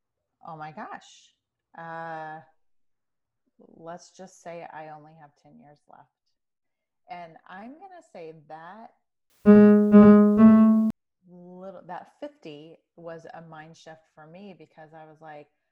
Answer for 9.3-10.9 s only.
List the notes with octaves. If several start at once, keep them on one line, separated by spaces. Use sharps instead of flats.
G#3
G#3
A3